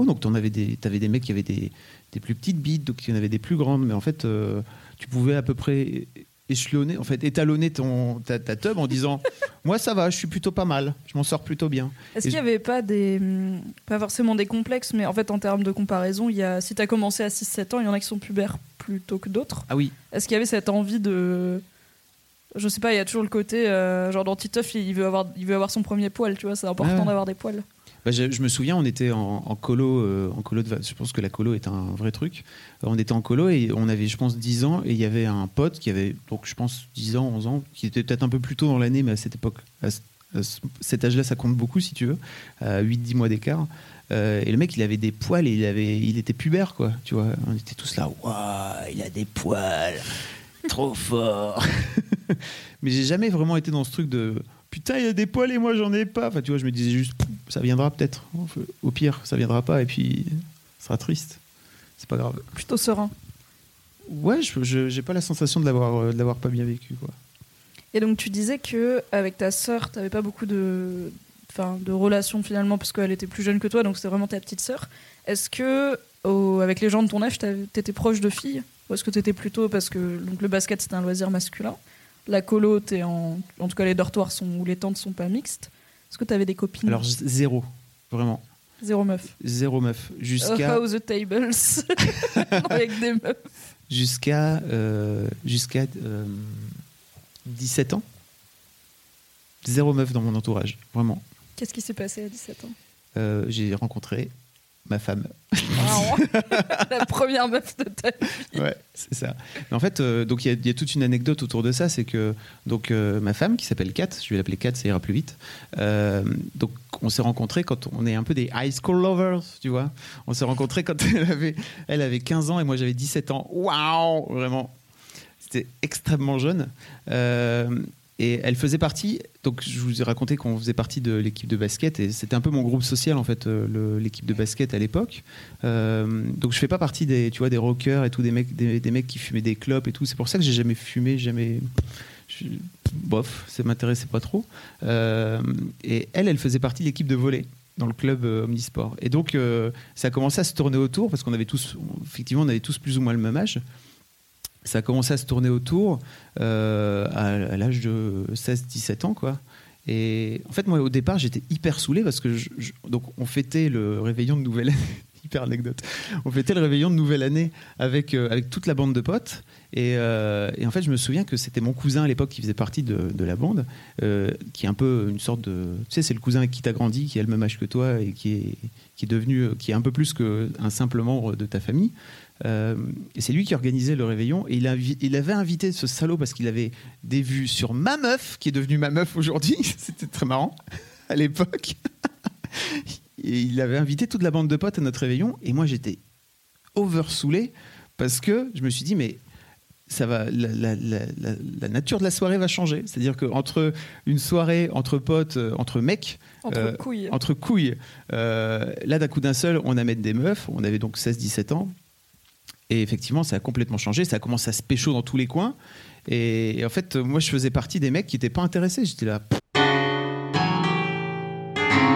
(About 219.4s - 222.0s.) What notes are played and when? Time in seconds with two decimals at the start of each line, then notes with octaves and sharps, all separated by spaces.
219.55 C#3 D4 F#4 B4 D#5
220.34 A2 E3 F#3 G#5
220.64 G4
221.56 D4 G#4
221.70 A2 C#3 C4 C#4 D#4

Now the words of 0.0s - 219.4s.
Donc, tu avais, t'avais des mecs qui avaient des, des plus petites bites, donc il y en avait des plus grandes, mais en fait, euh, tu pouvais à peu près échelonner, en fait, étalonner ton, ta, ta tub en disant Moi, ça va, je suis plutôt pas mal, je m'en sors plutôt bien. Est-ce qu'il n'y avait pas des. hum, Pas forcément des complexes, mais en fait, en termes de comparaison, il y a, si tu as commencé à 6-7 ans, il y en a qui sont pubères plutôt que d'autres. Ah oui, Est-ce qu'il y avait cette envie de. Je sais pas, il y a toujours le côté. euh, genre dans Titeuf, il veut, avoir, il veut avoir son premier poil, tu vois, c'est important Ah ouais. d'avoir des poils. Bah, je, me souviens, on était en, colo, euh, je pense que la colo est un vrai truc. On était en colo et on avait, je pense, 10 ans et il y avait un pote qui avait, donc je pense, 10 ans, 11 ans, qui était peut-être un peu plus tôt dans l'année, mais à cette époque, à, ce- à ce- cet âge-là, ça compte beaucoup si tu veux, à 8-10 mois d'écart. Euh, et le mec, il avait des poils et il, avait, il était pubère, quoi, tu vois. On était tous là, waouh, il a des poils, trop fort. mais j'ai jamais vraiment été dans ce truc de putain, il a des poils et moi j'en ai pas. Enfin, tu vois, je me disais juste, ça viendra peut-être. Au pire, ça viendra pas et puis ça sera triste. C'est pas grave. Plutôt serein. Ouais, je j'ai pas la sensation de l'avoir euh, de l'avoir pas bien vécu, quoi. Et donc tu disais que avec ta sœur, t'avais pas beaucoup de, enfin, de relations finalement parce qu'elle était plus jeune que toi, donc c'était vraiment ta petite sœur. Est-ce que au- avec les gens de ton âge, t'étais proche de filles? Ou est-ce que t'étais plutôt parce que donc le basket c'était un loisir masculin, la colo t'es en, en tout cas les dortoirs sont ou les tentes sont pas mixtes. Est-ce que t'avais des copines Alors zéro, vraiment Zéro meuf. zéro meuf jusqu'à how the tables avec des meufs. jusqu'à euh, jusqu'à euh, 17 ans. Zéro meuf dans mon entourage, vraiment. Qu'est-ce qui s'est passé à 17 ans? Euh, j'ai rencontré ma femme. La première meuf de ta vie. Ouais, c'est ça. Mais en fait, euh, donc il y, a- il y a toute une anecdote autour de ça, c'est que donc euh, ma femme qui s'appelle Kat, je vais l'appeler Kat, ça ira plus vite. euh, donc on s'est rencontrés quand on est un peu des high school lovers, tu vois. On s'est rencontrés quand elle avait, elle avait 15 ans et moi j'avais 17 ans. Waouh, vraiment. C'était extrêmement jeune. Et elle faisait partie. Donc, je vous ai raconté qu'on faisait partie de l'équipe de basket et c'était un peu mon groupe social en fait, euh, l'équipe de basket à l'époque. Euh, donc, je fais pas partie des, tu vois, des rockers et tout, des mecs, des, mecs qui fumaient des clopes et tout. C'est pour ça que j'ai jamais fumé, jamais. bof, ça m'intéressait pas trop. Euh, et elle, elle faisait partie de l'équipe de volley dans le club euh, Omnisport. Et donc, ça a commencé à se tourner autour parce qu'on avait tous, effectivement, on avait tous plus ou moins le même âge. Ça a commencé à se tourner autour euh, à, l'âge de 16-17 ans, quoi. Et en fait, moi, au départ, j'étais hyper saoulé parce que donc on fêtait le réveillon de nouvelle année. Hyper anecdote. On fêtait le réveillon de nouvelle année avec euh, avec toute la bande de potes. Et, euh, et en fait, je me souviens que c'était mon cousin à l'époque qui faisait partie de, la bande, euh, qui est un peu une sorte de, tu sais, c'est le cousin avec qui t'as grandi, qui a le même âge que toi et qui est qui est devenu, qui est un peu plus qu'un simple membre de ta famille. Et c'est lui qui organisait le réveillon. Et il, il avait invité ce salaud parce qu'il avait des vues sur ma meuf, qui est devenue ma meuf aujourd'hui. C'était très marrant à l'époque. il avait invité toute la bande de potes à notre réveillon. Et moi, j'étais over saoulé parce que je me suis dit, mais ça va, la, la- la- la- la nature de la soirée va changer. C'est-à-dire qu'entre une soirée entre potes, euh, entre mecs, Entre Euh, couilles. entre couilles. Euh, là, d'un coup d'un seul, on amène des meufs. On avait donc 16-17 ans. Et effectivement, ça a complètement changé. Ça a commencé à se pécho dans tous les coins. Et, et en fait, moi, je faisais partie des mecs qui n'étaient pas intéressés. J'étais là,